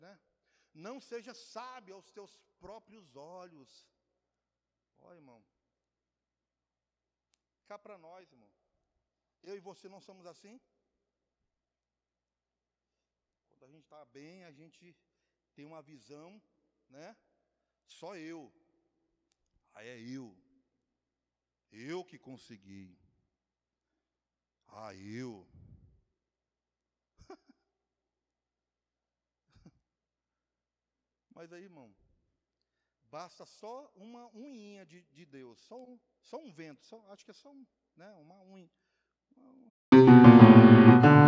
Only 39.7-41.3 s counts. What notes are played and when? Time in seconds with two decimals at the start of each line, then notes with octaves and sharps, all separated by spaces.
39.92 C3
40.07 B2
40.24 A#2
40.39 A2
40.88 B2
41.03 D3